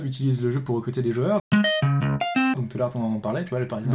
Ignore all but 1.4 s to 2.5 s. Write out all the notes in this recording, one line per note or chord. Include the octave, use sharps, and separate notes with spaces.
G#3
D#5
C#3
C#2
F5
C4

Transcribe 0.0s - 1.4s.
utilisent le jeu pour recruter des joueurs.